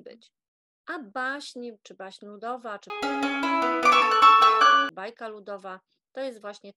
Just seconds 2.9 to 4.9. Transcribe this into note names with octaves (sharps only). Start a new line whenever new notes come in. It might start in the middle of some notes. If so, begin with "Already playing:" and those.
Already playing: G#4
C#4
C#4
E4
B3
B3 D6
C#6 E6
A4
F#6
A4 C#6 E6
A3 C#6 E6
C#4 D6 F#6